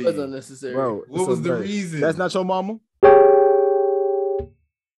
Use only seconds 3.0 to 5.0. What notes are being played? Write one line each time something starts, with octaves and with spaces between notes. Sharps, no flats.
G4 G#4 C#5 G5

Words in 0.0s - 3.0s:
It was unnecessary. Bro, What was the reason? That's not your mama,